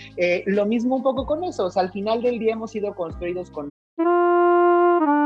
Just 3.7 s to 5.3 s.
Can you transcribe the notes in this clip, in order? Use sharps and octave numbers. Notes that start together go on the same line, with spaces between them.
E4
F4
D#4
D4